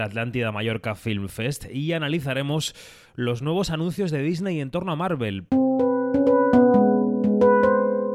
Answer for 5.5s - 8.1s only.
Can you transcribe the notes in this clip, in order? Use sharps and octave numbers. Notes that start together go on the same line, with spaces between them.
C4
B4
C#4
B4
B3
G#3
G#3
B4
C5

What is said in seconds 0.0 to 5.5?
la Atlántida Mallorca Film Fest y analizaremos los nuevos anuncios de Disney en torno a Marvel.